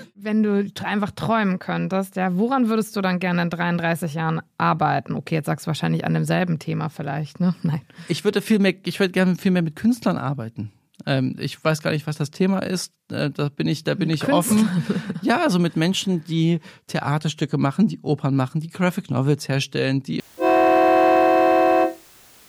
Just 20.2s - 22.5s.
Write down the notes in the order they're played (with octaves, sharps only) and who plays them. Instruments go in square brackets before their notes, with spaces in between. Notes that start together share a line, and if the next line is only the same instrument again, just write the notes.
[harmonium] E4 F#4 C5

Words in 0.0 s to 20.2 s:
Wenn du einfach träumen könntest, ja, woran würdest du dann gerne in 33 Jahren arbeiten? Okay, jetzt sagst du wahrscheinlich an demselben Thema vielleicht, ne? Nein. Ich würde viel mehr, ich würde gerne viel mehr mit Künstlern arbeiten. Ähm, ich weiß gar nicht, was das Thema ist. Äh, da bin ich, da bin ich offen. Ja, also mit Menschen, die Theaterstücke machen, die Opern machen, die Graphic Novels herstellen, die